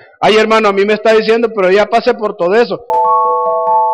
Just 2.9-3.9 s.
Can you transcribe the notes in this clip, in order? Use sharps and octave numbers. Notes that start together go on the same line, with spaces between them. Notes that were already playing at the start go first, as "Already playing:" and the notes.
Already playing: B4 E5 A5
C#6
B4
E5
A5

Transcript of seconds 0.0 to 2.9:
Ay, hermano, a mí me está diciendo, pero ya pasé por todo eso.